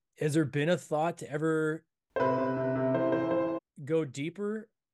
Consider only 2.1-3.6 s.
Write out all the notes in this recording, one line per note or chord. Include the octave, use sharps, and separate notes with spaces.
C5
C3 B4
C3
C3
C3
E3 C5
E3 C5
E3 C5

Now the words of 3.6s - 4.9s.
go deeper?